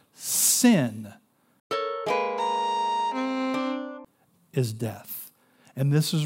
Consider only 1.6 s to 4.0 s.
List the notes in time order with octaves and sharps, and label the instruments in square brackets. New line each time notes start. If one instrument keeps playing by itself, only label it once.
[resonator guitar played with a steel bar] A4 A#4 C#5
G#3 A#3 B4
[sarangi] A#5
C4
[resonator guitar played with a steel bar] D4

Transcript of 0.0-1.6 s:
sin